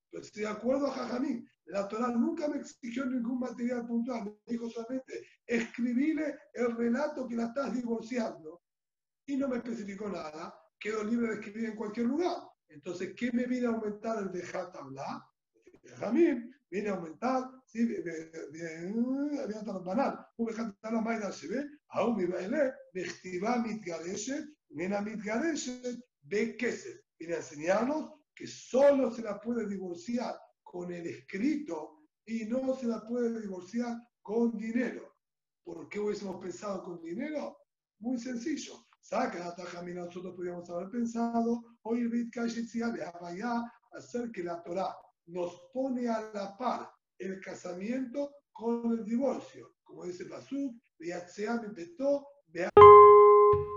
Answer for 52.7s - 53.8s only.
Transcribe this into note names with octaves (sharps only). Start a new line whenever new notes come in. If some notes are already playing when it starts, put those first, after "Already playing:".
G#4 C6